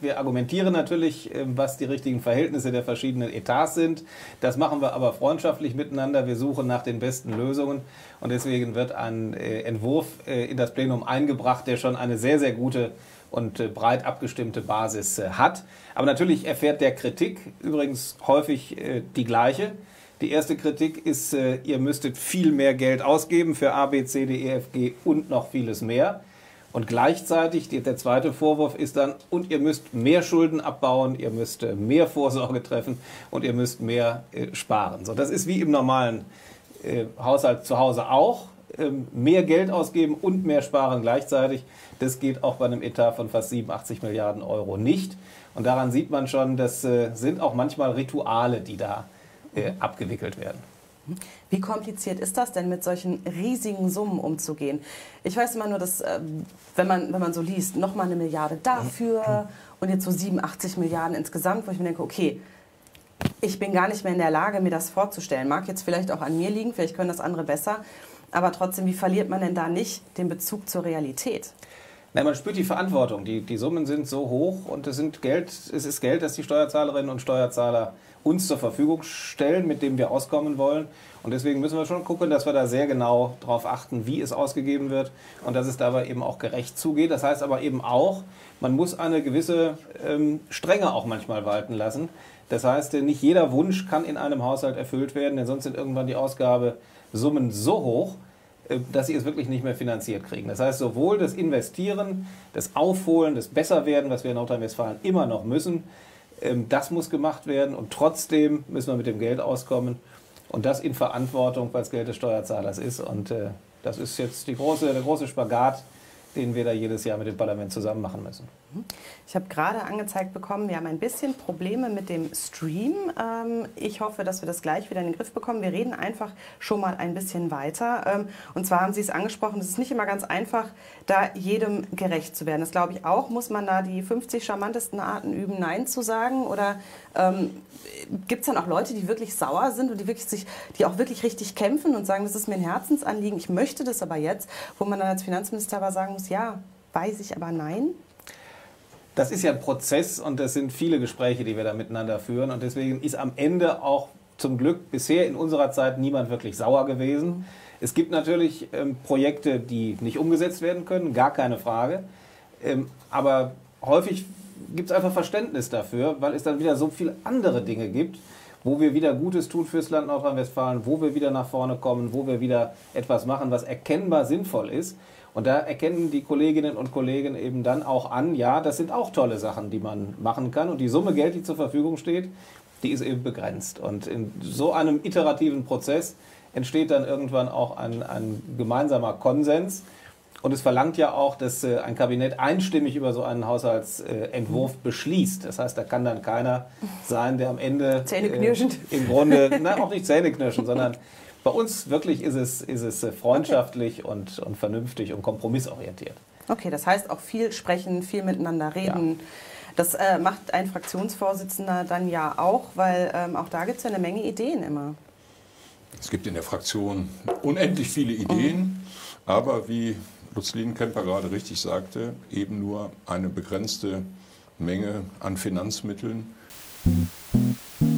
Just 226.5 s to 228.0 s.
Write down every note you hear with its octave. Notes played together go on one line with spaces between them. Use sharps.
F#2 F3 B3
B2 G#3 B3
D#3 A#3 C#4